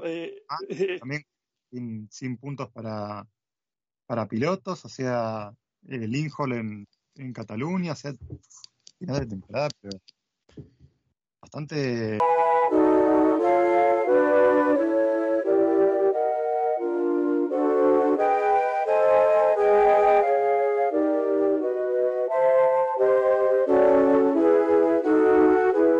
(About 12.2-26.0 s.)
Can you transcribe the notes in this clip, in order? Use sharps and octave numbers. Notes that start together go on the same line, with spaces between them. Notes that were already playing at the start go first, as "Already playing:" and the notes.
Already playing: B4 E5 G#5 B5
D#4 F#4 A4 D5
F4 A4 C#5 F5
D4 F#4 B4
E4 A4 C#5
E4 G4 A#4 D5
A#4 D#5 F#5
D4 F4 A#4
D4 F#4 A4 C5
G#4 B4 D#5 G5
A4 C5 D#5 G#5
G#4 B4 D#5 G5
G#4 C#5 F5
D#4 G4 A#4 D5
F#4 B4 D#5
C5 E5 A5
G4 C5 D#5
C#4 F#4 A4 D5
E4 G#4 B4
D#4 F#4 A4
E4 G#4 B4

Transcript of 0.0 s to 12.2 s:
Eh, ah, también sin, puntos para, para pilotos, o sea, el Inhol en, en Cataluña, o sea, final de temporada, pero bastante.